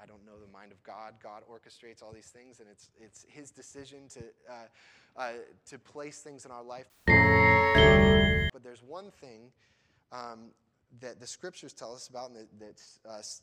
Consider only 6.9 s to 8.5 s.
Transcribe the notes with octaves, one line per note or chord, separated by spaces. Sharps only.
F2 A2 C#3 A4 C#5 A#5 A#6 C7
F1 D2 D3 G3 A3 G#6 G7